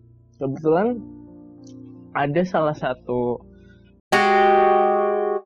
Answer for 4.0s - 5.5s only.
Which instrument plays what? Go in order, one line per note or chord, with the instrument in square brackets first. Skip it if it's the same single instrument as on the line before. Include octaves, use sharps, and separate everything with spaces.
[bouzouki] G#3 F#4 G4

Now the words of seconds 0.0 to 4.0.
kebetulan ada salah satu